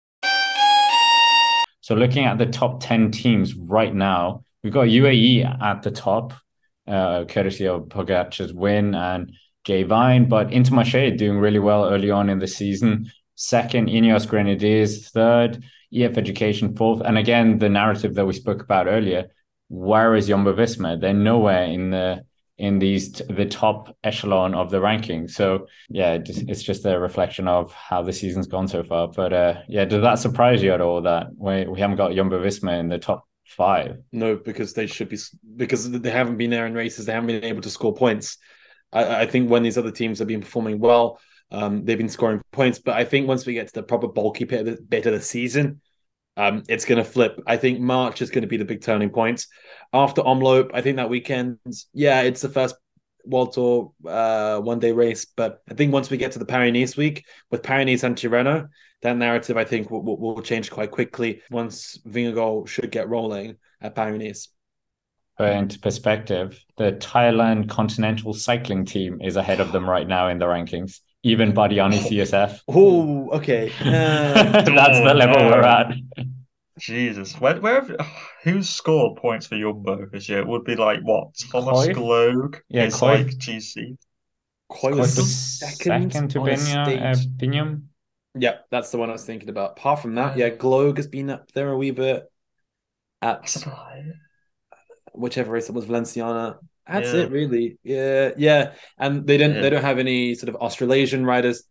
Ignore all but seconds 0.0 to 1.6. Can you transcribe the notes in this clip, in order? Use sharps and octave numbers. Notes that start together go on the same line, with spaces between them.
G5
G#5
A#5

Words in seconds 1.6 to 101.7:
So, looking at the top 10 teams right now, we've got UAE at the top, uh, courtesy of Pogacar's win and Jay Vine, but Intermarché doing really well early on in the season. Second, Ineos Grenadiers, third, EF Education, fourth. And again, the narrative that we spoke about earlier, where is Jumbo Visma? They're nowhere in the in these the top echelon of the ranking. So yeah, it's just a reflection of how the season's gone so far. But uh, yeah, does that surprise you at all that we, we haven't got Jumbo Visma in the top five? No, because they should be because they haven't been there in races. They haven't been able to score points. I, I think when these other teams have been performing well, um, they've been scoring points. But I think once we get to the proper bulky bit of the, bit of the season, um, it's going to flip. I think March is going to be the big turning point. After Omloop, I think that weekend, yeah, it's the first World Tour uh, one day race. But I think once we get to the Paris week with Paris and Tirreno, that narrative I think will, will, change quite quickly once Vingegaard should get rolling at Paris into perspective, the Thailand Continental Cycling Team is ahead of them right now in the rankings. Even Bardiani CSF. Oh, okay. Uh... That's the level we're at. Jesus, where, where have, who's scored points for Jumbo this year? It would be like what Thomas Kooij? Gloag yeah, is Kooij. like GC. Kooij was second, second to Biniam. Uh, Yeah, that's the one I was thinking about. Apart from that, yeah, Gloag has been up there a wee bit. At whichever race it was, Valenciana. That's yeah. it, really. Yeah, yeah. And they didn't. Yeah. They don't have any sort of Australasian riders.